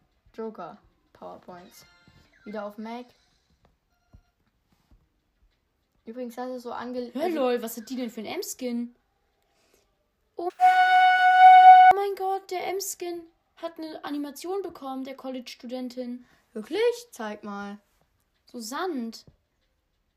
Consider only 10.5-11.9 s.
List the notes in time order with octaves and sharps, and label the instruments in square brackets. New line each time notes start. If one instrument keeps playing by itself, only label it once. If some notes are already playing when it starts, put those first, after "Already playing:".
[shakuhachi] F#5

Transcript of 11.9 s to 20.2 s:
mein Gott, der M-Skin hat eine Animation bekommen, der College-Studentin. Wirklich? Zeig mal. So Sand.